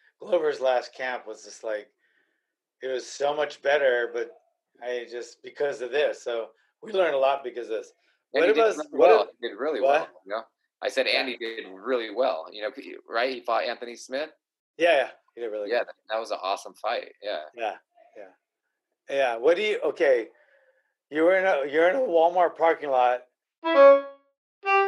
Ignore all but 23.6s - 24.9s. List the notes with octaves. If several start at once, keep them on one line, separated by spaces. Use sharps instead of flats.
E4
C#4
G4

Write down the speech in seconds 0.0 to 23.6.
Glover's last camp was just like it was so much better, but I just because of this. So we learned a lot because of this. And What about- really what well. did really what? well. You know? I said. Andy did really well. You know, right? He fought Anthony Smith. Yeah, yeah, he did really Yeah, good. that, was an awesome fight. Yeah. Yeah, yeah, yeah. What do you? Okay, you're in a you're in a Walmart parking lot,